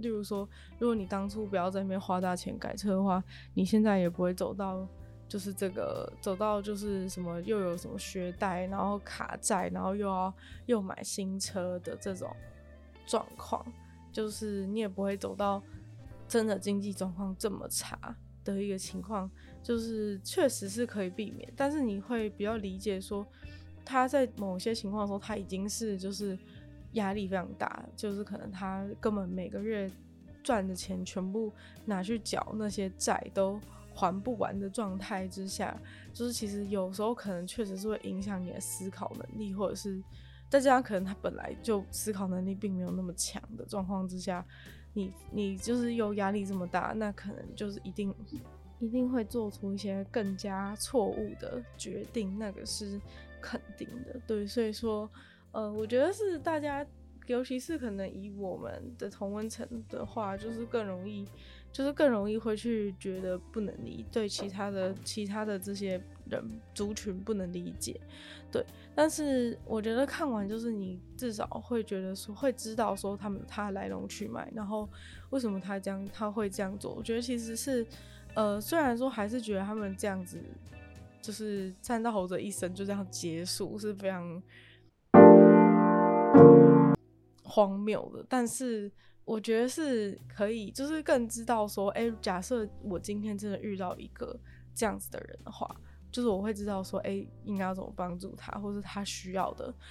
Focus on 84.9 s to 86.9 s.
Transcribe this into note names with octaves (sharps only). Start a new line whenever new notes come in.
F3 A3 D4 G4 A#4
D3 F3 A#3 C#4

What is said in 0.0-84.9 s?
例如说，如果你当初不要在那边花大钱改车的话，你现在也不会走到。就是这个走到就是什么又有什么学贷，然后卡债，然后又要又买新车的这种状况，就是你也不会走到真的经济状况这么差的一个情况，就是确实是可以避免，但是你会比较理解说他在某些情况的时候，他已经是就是压力非常大，就是可能他根本每个月赚的钱全部拿去缴那些债都。还不完的状态之下，就是其实有时候可能确实是会影响你的思考能力，或者是再加上可能他本来就思考能力并没有那么强的状况之下，你你就是又压力这么大，那可能就是一定一定会做出一些更加错误的决定，那个是肯定的。对，所以说，呃，我觉得是大家。尤其是可能以我们的同温层的话，就是更容易，就是更容易会去觉得不能理，对其他的其他的这些人族群不能理解，对。但是我觉得看完就是你至少会觉得说会知道说他们他来龙去脉，然后为什么他这样他会这样做。我觉得其实是，呃，虽然说还是觉得他们这样子就是山道猴子一生就这样结束是非常